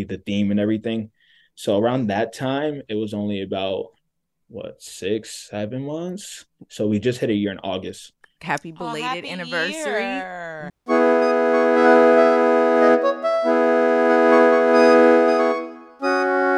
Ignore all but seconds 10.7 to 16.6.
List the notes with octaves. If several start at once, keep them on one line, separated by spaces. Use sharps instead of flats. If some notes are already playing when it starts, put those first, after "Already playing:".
B3 E4 G#4 C#6
D#6
C#6
E5
F#5
E5
D#5
C#5
E5
B3 E4 G#4
F#5
C#6
C#6
D#6
D#6
C#6
C#4 F#4 D#6